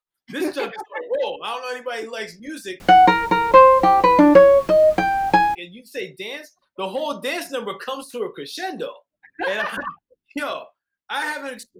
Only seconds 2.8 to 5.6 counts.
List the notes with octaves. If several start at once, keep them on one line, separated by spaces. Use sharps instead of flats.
F#5
A#4
A#4
C5
G4
B4
D4
C#5
D#5
G5
G#5